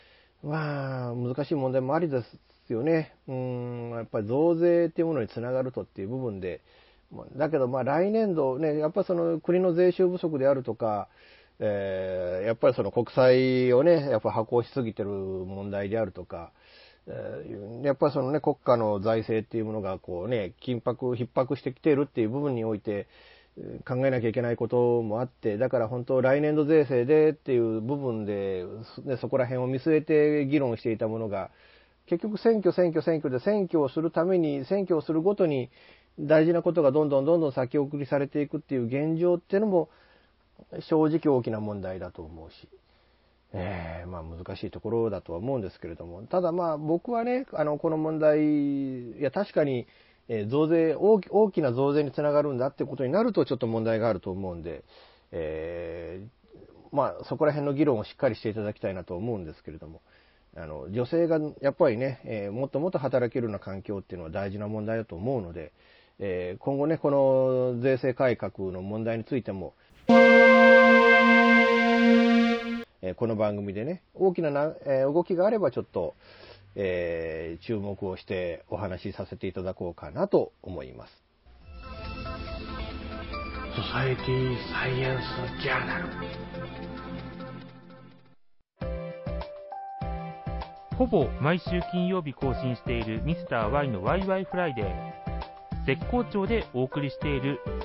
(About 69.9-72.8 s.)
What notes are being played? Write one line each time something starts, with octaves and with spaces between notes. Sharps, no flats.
A#3 C5